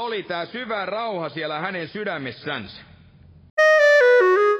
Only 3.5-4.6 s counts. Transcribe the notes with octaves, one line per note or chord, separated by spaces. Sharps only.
D#5
D5
B4
F#4
G#4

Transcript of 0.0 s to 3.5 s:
oli tämä syvä rauha siellä hänen sydämessänsä.